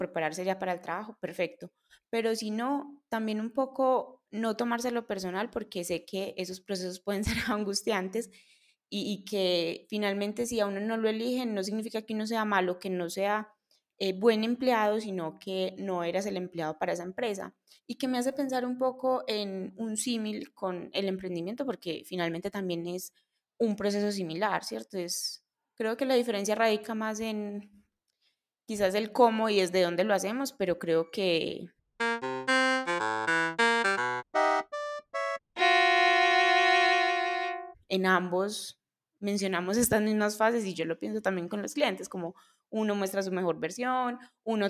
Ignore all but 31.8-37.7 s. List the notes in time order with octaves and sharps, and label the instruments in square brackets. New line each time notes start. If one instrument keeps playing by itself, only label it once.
[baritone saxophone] A#3
C3
C4
F3
A2
E3
A#3
G3
B2
[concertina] D#4 G4 D#5 E5 F#5
D5
C#5 E5
[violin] F4 F#4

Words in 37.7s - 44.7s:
en ambos mencionamos estas mismas fases y yo lo pienso también con los clientes, como uno muestra su mejor versión, uno